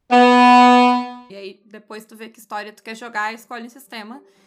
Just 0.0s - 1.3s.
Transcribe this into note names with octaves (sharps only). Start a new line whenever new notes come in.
B3